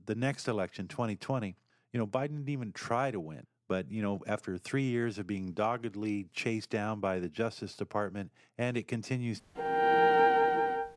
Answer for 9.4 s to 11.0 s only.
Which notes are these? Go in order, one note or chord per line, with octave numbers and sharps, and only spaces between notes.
A#4 G5